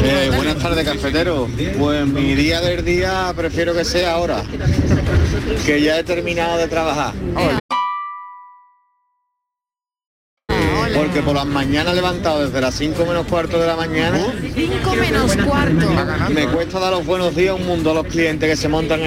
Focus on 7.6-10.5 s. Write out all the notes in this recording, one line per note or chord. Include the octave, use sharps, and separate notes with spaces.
B5 D6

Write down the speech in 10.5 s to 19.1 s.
Porque por las mañanas levantado desde las 5 menos cuarto de la mañana. 5 menos cuarto. Me cuesta dar los buenos días un mundo a los clientes que se montan en